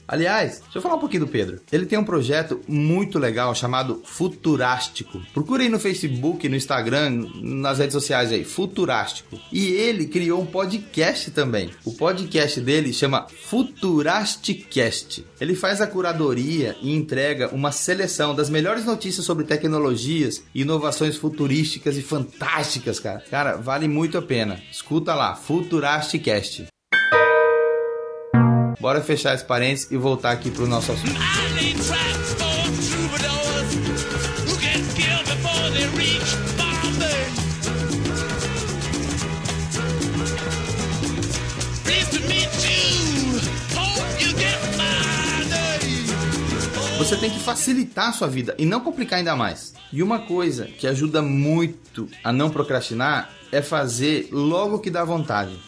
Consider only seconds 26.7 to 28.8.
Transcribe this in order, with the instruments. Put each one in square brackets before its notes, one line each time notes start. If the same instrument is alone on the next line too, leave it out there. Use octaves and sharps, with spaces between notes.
[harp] G6 A6 C#7
A#4 B4 D#5
[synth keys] B2 A#3